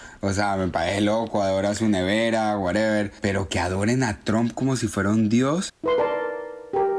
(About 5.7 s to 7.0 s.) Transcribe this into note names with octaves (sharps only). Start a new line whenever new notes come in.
E4 B4 C6
A#4 D5 A5
G4 A#4